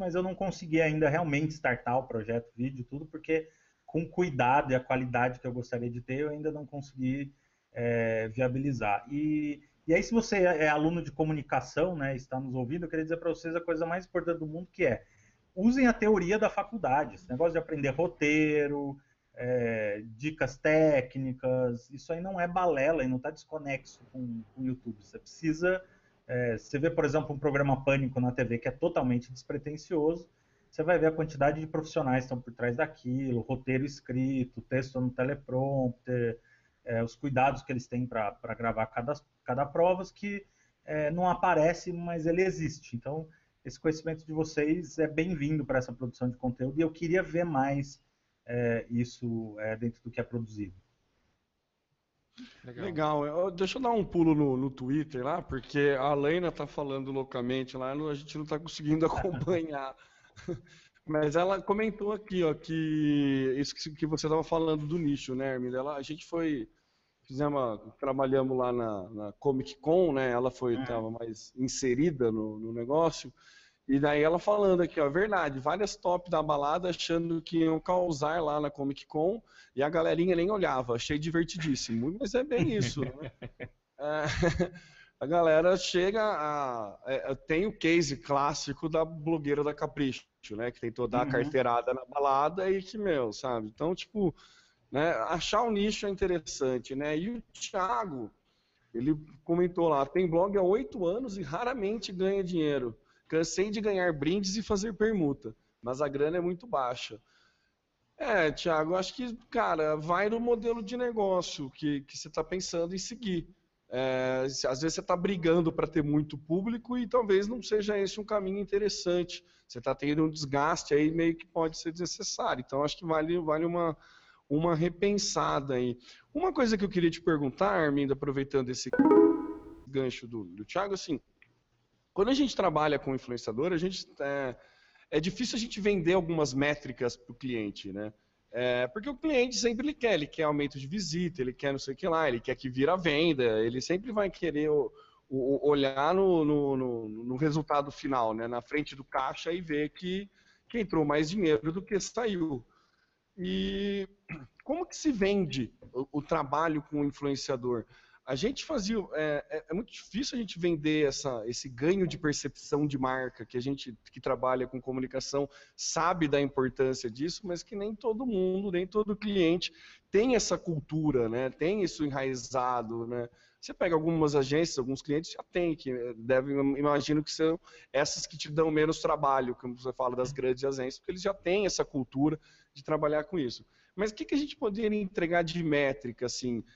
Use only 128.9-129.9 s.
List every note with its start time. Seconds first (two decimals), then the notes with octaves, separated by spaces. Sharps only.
128.93 B4
128.99 C#4
129.05 D#4
129.11 G#4
129.17 E4